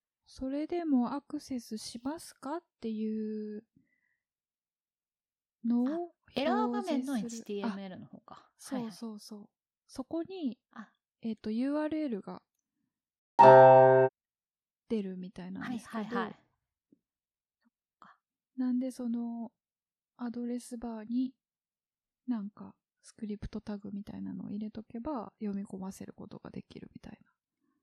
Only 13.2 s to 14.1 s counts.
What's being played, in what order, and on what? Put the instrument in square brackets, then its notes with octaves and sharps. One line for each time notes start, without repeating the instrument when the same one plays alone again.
[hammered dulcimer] C3 G4 A5 A#5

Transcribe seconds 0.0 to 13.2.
それでもアクセスしますかっていう のをエラー画面の HTML の方か。そうそうそう。はいはい、そこに、えっ、ー、と、URL が